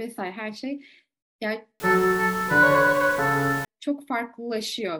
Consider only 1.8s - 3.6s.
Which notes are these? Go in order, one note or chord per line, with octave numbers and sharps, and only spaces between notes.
F#3 A4
A4
D3 B4
C#5
B4
C#5
B4
C#3 A4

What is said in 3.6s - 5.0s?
çok farklılaşıyor.